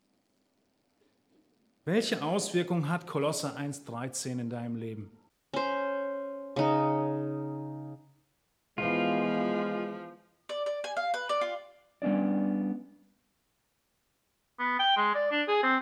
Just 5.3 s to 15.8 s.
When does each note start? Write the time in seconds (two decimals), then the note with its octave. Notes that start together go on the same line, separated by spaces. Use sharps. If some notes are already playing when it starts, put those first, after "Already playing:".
5.54 C#4 C5
6.56 C#3 D#4
8.78 E3 F3 G#3 B3 F4
10.49 D5
10.66 D5
10.84 G#5
10.97 F5
11.14 B4
11.29 D5
11.41 F4
12.02 G3 B3 C#4 D4 D5
14.59 B3
14.79 G5
14.97 G#3
15.15 D5
15.31 D4
15.48 G#4
15.63 C4